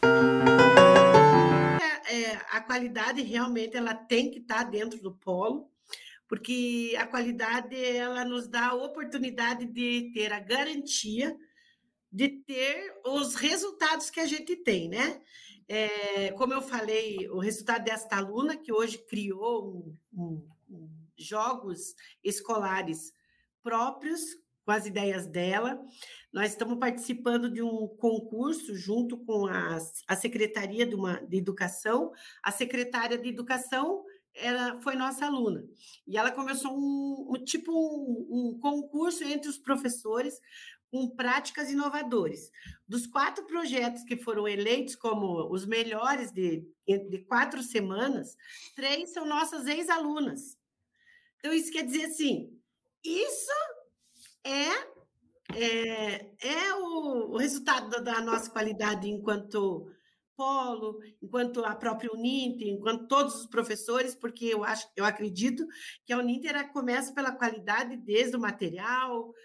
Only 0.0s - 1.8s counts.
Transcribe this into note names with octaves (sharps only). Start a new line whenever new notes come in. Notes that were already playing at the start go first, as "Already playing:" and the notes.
C3 A#4
C3
C3
A#4
A1 B4
F#3 C#5
F#3 C#5
D3 A4
F2
D3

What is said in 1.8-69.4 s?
a, é, a qualidade realmente ela tem que estar dentro do polo porque a qualidade ela nos dá a oportunidade de ter a garantia de ter os resultados que a gente tem, né? É, como eu falei, o resultado desta aluna que hoje criou um, um, jogos escolares próprios com as ideias dela. Nós estamos participando de um concurso junto com a, a Secretaria de, uma, de Educação. A secretária de Educação era, foi nossa aluna. E ela começou um, um tipo um, um, concurso entre os professores com práticas inovadoras. Dos quatro projetos que foram eleitos como os melhores de, de quatro semanas, três são nossas ex-alunas. Então, isso quer dizer assim, isso é é, é o, o resultado da, da nossa qualidade enquanto Polo, enquanto a própria Uninter, enquanto todos os professores, porque eu acho, eu acredito que a Uninter começa pela qualidade desde o material,